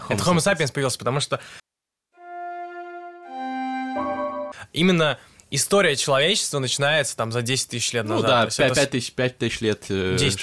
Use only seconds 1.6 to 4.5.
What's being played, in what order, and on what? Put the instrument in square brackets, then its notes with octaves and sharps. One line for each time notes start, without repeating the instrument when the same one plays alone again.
[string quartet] F4
C4 G5
[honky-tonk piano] D5 B5 C#6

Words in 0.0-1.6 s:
Это Homo sapiens появился, потому что